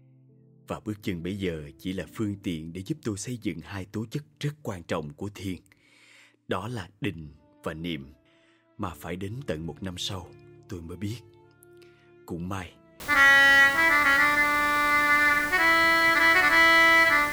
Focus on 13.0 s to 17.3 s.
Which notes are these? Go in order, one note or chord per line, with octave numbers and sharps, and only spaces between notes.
D4
C#4
E4
D4
C#4
D4
D4
F#4
E4
D4
E4
F#4
D4
E4
E4
D4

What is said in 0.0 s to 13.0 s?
và bước chân bây giờ chỉ là phương tiện để giúp tôi xây dựng hai tố chất rất quan trọng của thiền. Đó là định và niệm, mà phải đến tận một năm sau tôi mới biết. Cũng may,